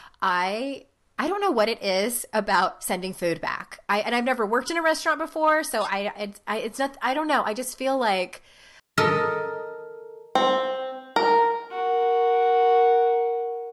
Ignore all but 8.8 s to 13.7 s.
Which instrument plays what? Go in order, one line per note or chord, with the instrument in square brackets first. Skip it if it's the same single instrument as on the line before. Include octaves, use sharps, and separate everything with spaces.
[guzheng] A4 A#4 D#5
[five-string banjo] C4
A#4
[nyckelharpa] F#4 A#4